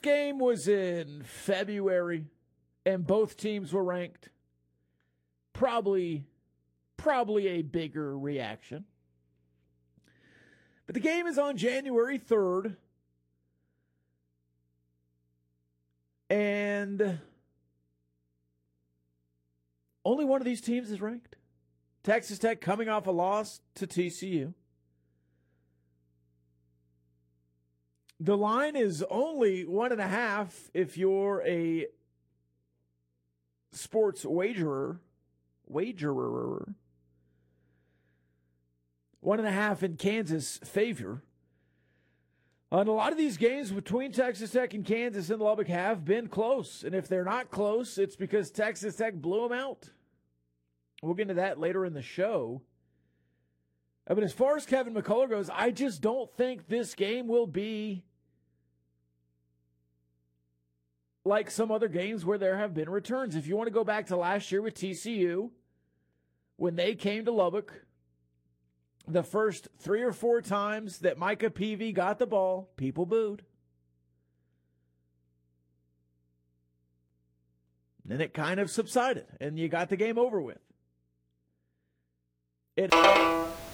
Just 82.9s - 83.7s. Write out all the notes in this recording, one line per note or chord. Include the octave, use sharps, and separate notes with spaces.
E3
G3
E3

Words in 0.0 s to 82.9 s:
game was in February and both teams were ranked, probably, probably a bigger reaction. But the game is on January 3rd. And uh, only one of these teams is ranked. Texas Tech coming off a loss to TCU. The line is only one and a half if you're a sports wagerer. Wagerer. One and a half in Kansas' favor. And a lot of these games between Texas Tech and Kansas and Lubbock have been close. And if they're not close, it's because Texas Tech blew them out. We'll get into that later in the show. But as far as Kevin McCullar goes, I just don't think this game will be like some other games where there have been returns. If you want to go back to last year with TCU, when they came to Lubbock, the first three or four times that Micah Peavy got the ball, people booed. Then it kind of subsided and you got the game over with. It